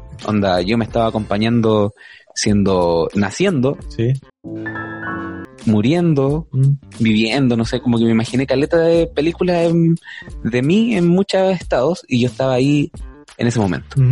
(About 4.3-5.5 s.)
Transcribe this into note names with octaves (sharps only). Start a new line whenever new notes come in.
A2 E3
A6
E6 G#6
F#6
F#2 E3 C#6 E6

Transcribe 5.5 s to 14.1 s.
muriendo, Mm. viviendo, no sé, como que me imaginé caleta de películas de mí en muchos estados y yo estaba ahí en ese momento.